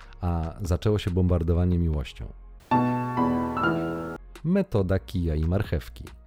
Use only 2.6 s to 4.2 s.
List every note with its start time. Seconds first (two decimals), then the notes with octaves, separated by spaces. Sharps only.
2.71 B2 A5
3.17 E2 B5
3.57 E6
3.63 E3 F6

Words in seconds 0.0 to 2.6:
A zaczęło się bombardowanie miłością.